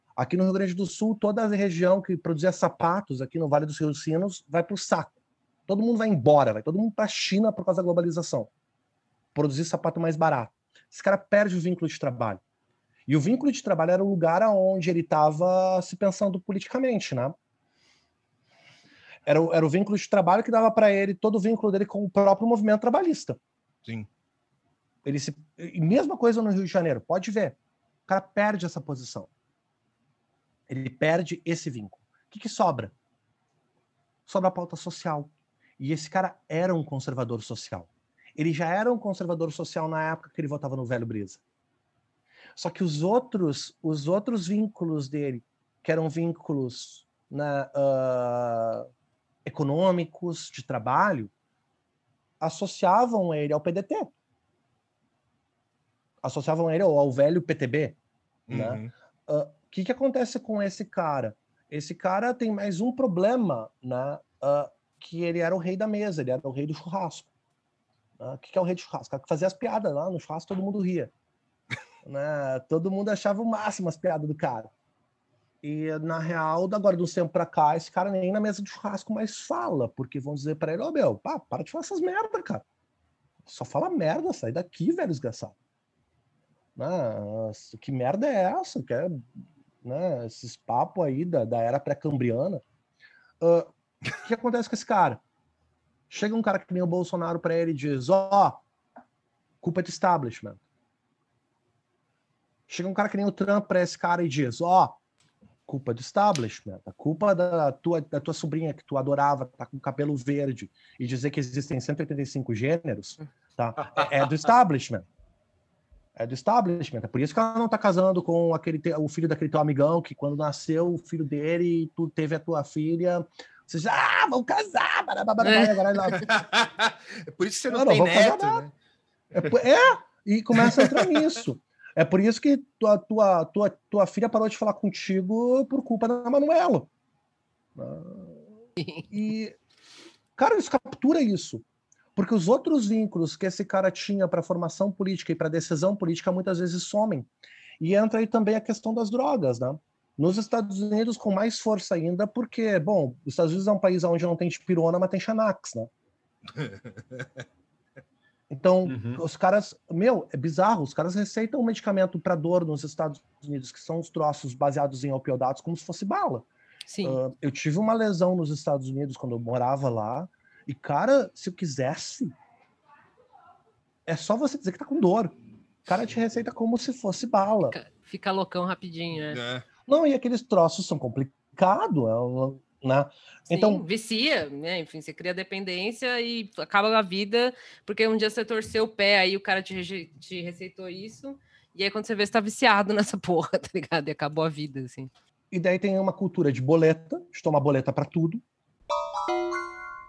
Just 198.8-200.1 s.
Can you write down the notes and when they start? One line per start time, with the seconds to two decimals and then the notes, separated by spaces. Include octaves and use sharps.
198.90 D5 E5 A#5 B5 C#6 D#6
199.14 G#5 A#5 B5 D6 E6
199.28 F4 D#5 F#5 B5
199.51 C6 C#6 F6 F#6 C7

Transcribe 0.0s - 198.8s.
Aqui no Rio Grande do Sul, toda a região que produzia sapatos aqui no Vale dos Rios Sinos vai para o saco. Todo mundo vai embora, vai todo mundo para a China por causa da globalização. Produzir sapato mais barato. Esse cara perde o vínculo de trabalho. E o vínculo de trabalho era o lugar onde ele estava se pensando politicamente, né? Era o, era o vínculo de trabalho que dava para ele todo o vínculo dele com o próprio movimento trabalhista. Sim. Ele se, mesma coisa no Rio de Janeiro, pode ver. O cara perde essa posição. Ele perde esse vínculo. O que, que sobra? Sobra a pauta social. E esse cara era um conservador social. Ele já era um conservador social na época que ele votava no Velho Brisa. Só que os outros, os outros vínculos dele, que eram vínculos né, ah, econômicos, de trabalho, associavam ele ao PDT. Associavam ele ao, ao velho PTB. Né? Uhum. O que, que acontece com esse cara? Esse cara tem mais um problema, né? ah, que ele era o rei da mesa, ele era o rei do churrasco. Né? O que, que é o rei do churrasco? O cara que fazia as piadas lá no churrasco, todo mundo ria. né? Todo mundo achava o máximo as piadas do cara. E na real, agora do tempo pra cá, esse cara nem na mesa de churrasco mais fala, porque vão dizer pra ele: Ô meu, pá, para de falar essas merda, cara. Só fala merda, sai daqui, velho desgraçado. Nossa, que merda é essa? Que é, né, esses papos aí da, da era pré-cambriana. Ah, O que acontece com esse cara? Chega um cara que nem o Bolsonaro pra ele e diz: Ó, culpa é do establishment. Chega um cara que nem o Trump pra esse cara e diz: Ó, culpa do establishment. A culpa da tua, da tua sobrinha que tu adorava, tá com cabelo verde, e dizer que existem 185 gêneros, tá? É, é do establishment. É do establishment. É por isso que ela não tá casando com aquele te- o filho daquele teu amigão, que quando nasceu o filho dele, tu teve a tua filha. Você já, ah, vão casar! barabá, É. agora É por isso que você não, Não, não tem fazer neto, né? É, é, e começa a entrar nisso. É por isso que tua, tua, tua, tua filha parou de falar contigo por culpa da Manuela. E, cara, isso captura isso. Porque os outros vínculos que esse cara tinha para formação política e para decisão política muitas vezes somem. E entra aí também a questão das drogas, né? Nos Estados Unidos, com mais força ainda, porque, bom, os Estados Unidos é um país onde não tem pirona, mas tem Xanax, né? Então, Uhum. os caras, meu, é bizarro, os caras receitam um medicamento para dor nos Estados Unidos, que são os troços baseados em opioidatos, como se fosse bala. Sim. Ah, eu tive uma lesão nos Estados Unidos quando eu morava lá, e cara, se eu quisesse, é só você dizer que tá com dor. O cara te receita como se fosse bala. Fica, fica loucão rapidinho, né? É. Não, e aqueles troços são complicados, é Né? Sim, então vicia, né? Enfim, você cria dependência e acaba a vida, porque um dia você torceu o pé, aí o cara te, te receitou isso, e aí quando você vê, você tá viciado nessa porra, tá ligado? E acabou a vida, assim. E daí tem uma cultura de boleta, de tomar boleta para tudo.